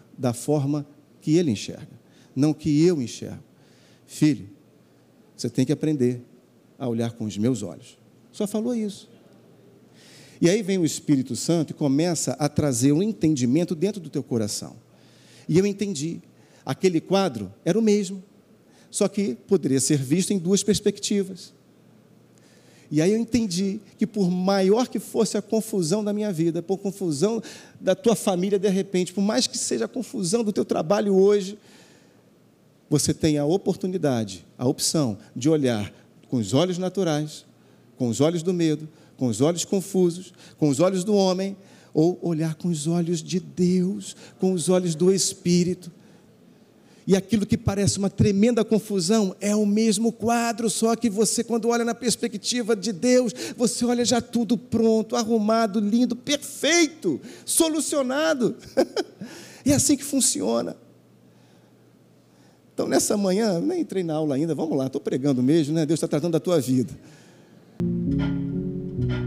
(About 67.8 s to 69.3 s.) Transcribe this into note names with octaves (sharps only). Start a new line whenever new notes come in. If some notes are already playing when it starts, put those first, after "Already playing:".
Already playing: A#2 F3
C#3
F#3
B2